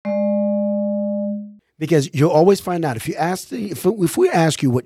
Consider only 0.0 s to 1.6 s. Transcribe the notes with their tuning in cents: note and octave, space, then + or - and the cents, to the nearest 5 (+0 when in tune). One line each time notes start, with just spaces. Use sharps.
G#3 +0 D5 +35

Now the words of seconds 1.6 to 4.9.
Because you'll always find out if you ask the, if, if we ask you what